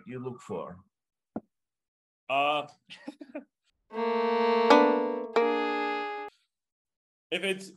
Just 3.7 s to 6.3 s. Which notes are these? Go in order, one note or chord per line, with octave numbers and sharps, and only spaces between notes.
A3 A#3
B3 D4
A#3 D4 G#4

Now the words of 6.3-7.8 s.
If it's